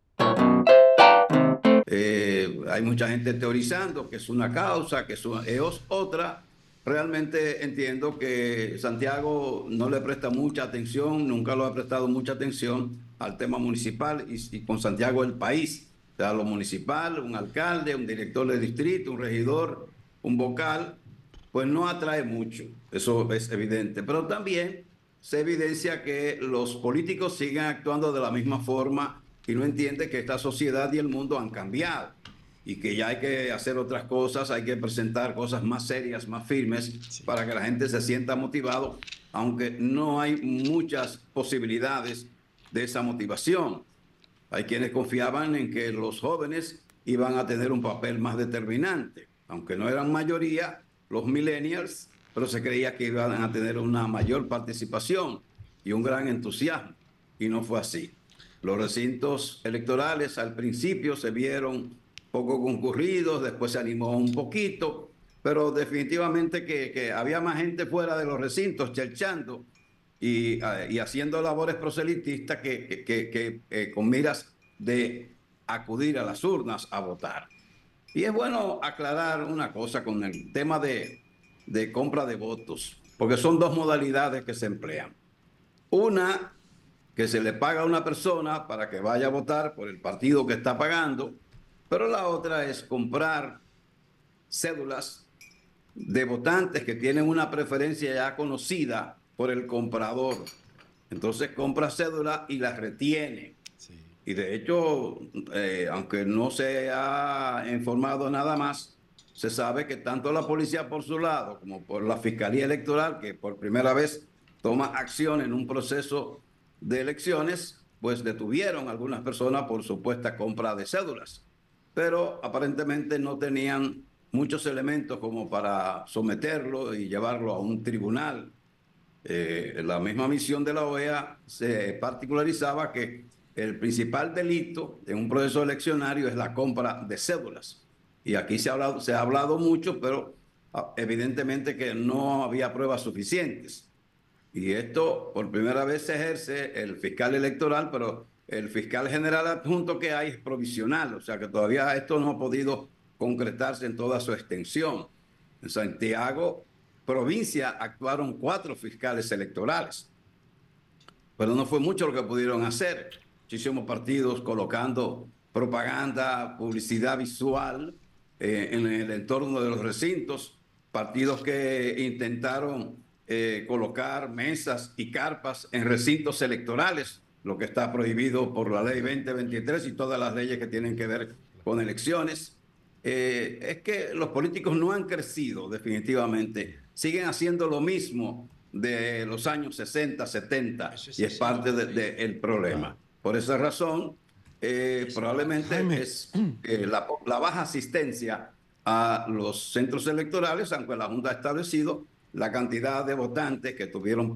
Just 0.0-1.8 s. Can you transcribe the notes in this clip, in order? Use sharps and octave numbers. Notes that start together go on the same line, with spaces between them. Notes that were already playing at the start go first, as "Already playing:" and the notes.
C2 A#2 C#5
F#2 B2
C5 E5
B4 D5 F5 G5 A5 A#5
D#2 C3
A3 C4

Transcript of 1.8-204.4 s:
Eh, hay mucha gente teorizando que es una causa, que es, es otra. Realmente entiendo que Santiago no le presta mucha atención, nunca lo ha prestado mucha atención al tema municipal y, con Santiago el país. O sea, lo municipal, un alcalde, un director de distrito, un regidor, un vocal, pues no atrae mucho, eso es evidente. Pero también se evidencia que los políticos siguen actuando de la misma forma y no entiende que esta sociedad y el mundo han cambiado y que ya hay que hacer otras cosas, hay que presentar cosas más serias, más firmes, para que la gente se sienta motivado, aunque no hay muchas posibilidades de esa motivación. Hay quienes confiaban en que los jóvenes iban a tener un papel más determinante, aunque no eran mayoría los millennials, pero se creía que iban a tener una mayor participación y un gran entusiasmo, y no fue así. Los recintos electorales al principio se vieron poco concurridos, después se animó un poquito, pero definitivamente que, había más gente fuera de los recintos cherchando y, haciendo labores proselitistas que, que, eh, con miras de acudir a las urnas a votar. Y es bueno aclarar una cosa con el tema de, de compra de votos, porque son dos modalidades que se emplean. Una, que se le paga a una persona para que vaya a votar por el partido que está pagando, pero la otra es comprar cédulas de votantes que tienen una preferencia ya conocida por el comprador. Entonces compra cédula y la retiene. Y de hecho, eh, aunque no se ha informado nada más, se sabe que tanto la policía por su lado como por la Fiscalía Electoral, que por primera vez toma acción en un proceso de elecciones, pues detuvieron a algunas personas por supuesta compra de cédulas. Pero aparentemente no tenían muchos elementos como para someterlo y llevarlo a un tribunal. Eh, la misma misión de la OEA se particularizaba que el principal delito en un proceso eleccionario es la compra de cédulas. Y aquí se ha hablado, se ha hablado mucho, pero ah, evidentemente que no había pruebas suficientes. Y esto por primera vez se ejerce el fiscal electoral, pero el fiscal general adjunto que hay es provisional, o sea que todavía esto no ha podido concretarse en toda su extensión. En Santiago, provincia, actuaron cuatro fiscales electorales, pero no fue mucho lo que pudieron hacer. Muchísimos partidos colocando propaganda, publicidad visual eh, en el entorno de los recintos, partidos que intentaron eh, colocar mesas y carpas en recintos electorales, lo que está prohibido por la ley 2023 y todas las leyes que tienen que ver con elecciones. Eh, es que los políticos no han crecido definitivamente, siguen haciendo lo mismo de los años 60, 70 y es parte del problema. Por esa razón, eh, probablemente es la, la, baja asistencia a los centros electorales, aunque la Junta ha establecido la cantidad de votantes que tuvieron